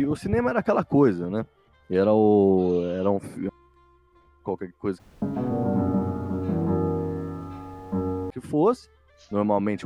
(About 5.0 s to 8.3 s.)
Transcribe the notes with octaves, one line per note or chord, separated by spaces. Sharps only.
C#3
B2
A#2
G2
F#2
F#2
F#2
E2
E2
F#2
F#2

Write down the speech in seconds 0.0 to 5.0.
o cinema era aquela coisa, né? Era o. Era um qualquer coisa